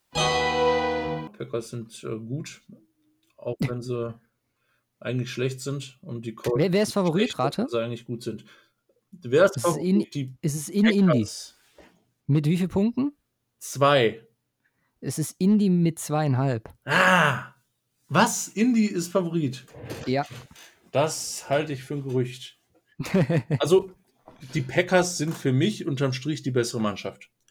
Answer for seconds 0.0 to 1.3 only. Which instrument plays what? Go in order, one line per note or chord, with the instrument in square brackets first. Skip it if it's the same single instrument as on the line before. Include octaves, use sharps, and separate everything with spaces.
[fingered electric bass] D#2 [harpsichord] F#4 D#5 G#5 [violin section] B4 G5 [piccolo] B5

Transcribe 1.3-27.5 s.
Packers sind äh, gut, auch wenn sie eigentlich schlecht sind. Und die Colts Wer, wer ist Favorit, Rate? wenn sie eigentlich gut sind. Wer ist ist in-? Die Ist es in Indy? Packers. Mit wie vielen Punkten? Zwei. Es ist Indy mit zweieinhalb. Ah! Was? Indy ist Favorit? Ja. Das halte ich für ein Gerücht. also, die Packers sind für mich unterm Strich die bessere Mannschaft.